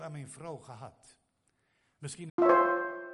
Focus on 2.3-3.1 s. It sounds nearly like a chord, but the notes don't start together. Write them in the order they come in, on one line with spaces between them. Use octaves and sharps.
F4 E5 C#5 C5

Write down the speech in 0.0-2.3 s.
aan mijn vrouw gehad. Misschien